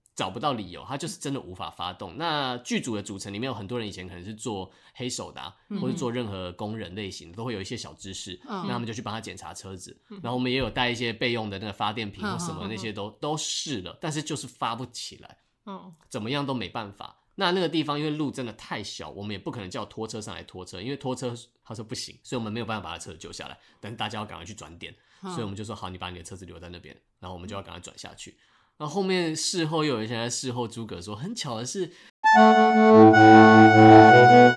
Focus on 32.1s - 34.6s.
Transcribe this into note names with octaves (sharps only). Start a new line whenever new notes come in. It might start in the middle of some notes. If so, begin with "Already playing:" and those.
A5
A3 F#5
A3
A3
A2
A2 F#5
A3
A2
A2
A3
B2
B2